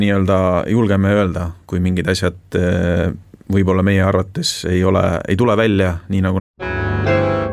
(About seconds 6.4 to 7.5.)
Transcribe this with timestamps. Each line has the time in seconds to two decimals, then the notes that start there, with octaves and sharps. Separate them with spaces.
6.60 G1 D2 C#3 E3 F#3
7.04 C#3 E3 G4 C5 C#5